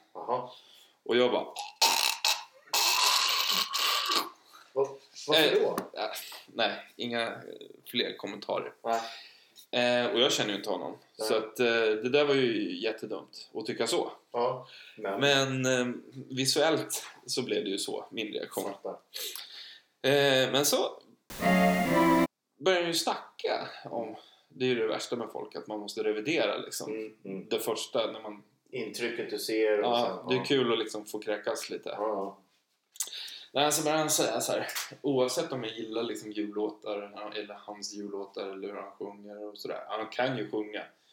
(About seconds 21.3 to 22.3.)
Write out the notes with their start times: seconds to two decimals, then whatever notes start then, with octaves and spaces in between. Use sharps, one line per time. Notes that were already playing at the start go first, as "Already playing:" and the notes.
21.41 F#3 A3 C#4 D#5 F5
21.85 F3 C4 E4 D5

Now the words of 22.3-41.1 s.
började han ju snacka om, det är ju det värsta med folk, att man måste revidera liksom. Mm, mm. Det första när man, Intrycket du ser och ja, sen... det är kul att liksom få kräkas lite. Ja. Nej, så började han säga så här, oavsett om jag gillar liksom jullåtar eller hans jullåtar eller hur han sjunger och sådär. Han kan ju sjunga.